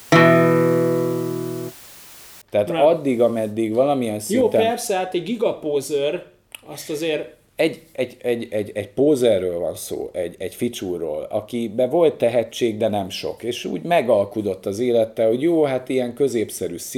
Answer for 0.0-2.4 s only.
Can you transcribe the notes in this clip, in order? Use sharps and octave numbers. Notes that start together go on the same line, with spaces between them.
B2 E3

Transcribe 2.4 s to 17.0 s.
Tehát Nem. addig, ameddig valamilyen Jó, szinten... persze, hát egy gigapózőr, azt azért egy, egy, egy, egy, egy pózerről van szó, egy, egy ficsúról, akibe volt tehetség, de nem sok, és úgy megalkudott az élete, hogy jó, hát ilyen középszerű